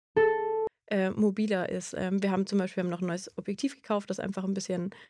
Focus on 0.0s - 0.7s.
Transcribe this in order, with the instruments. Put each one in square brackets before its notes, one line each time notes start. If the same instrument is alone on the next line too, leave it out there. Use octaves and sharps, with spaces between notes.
[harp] A4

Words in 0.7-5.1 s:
äh, mobiler ist. Ähm, wir haben zum Beispiel haben noch ein neues Objektiv gekauft, das einfach ein bisschen